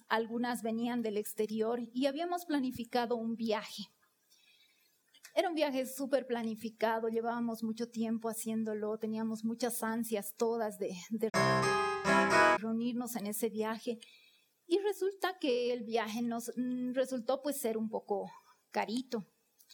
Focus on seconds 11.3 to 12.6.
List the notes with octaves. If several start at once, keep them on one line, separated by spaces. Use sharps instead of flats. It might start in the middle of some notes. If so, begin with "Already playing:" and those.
C2 C4 C#5 C6
G4 G#4 C6
G3 C4 C#4 E4
B3 D#4 E4 F#4 G#4 A#4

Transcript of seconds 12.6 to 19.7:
reunirnos en ese viaje y resulta que el viaje nos mm, resultó pues ser un poco carito